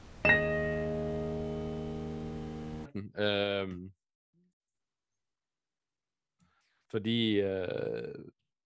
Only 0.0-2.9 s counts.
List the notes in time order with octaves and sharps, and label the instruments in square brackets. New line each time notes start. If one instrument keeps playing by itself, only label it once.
[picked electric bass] D#2 [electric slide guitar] G#4 D#5 [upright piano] A#6 E7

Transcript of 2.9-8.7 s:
den. Øhm, fordi øh,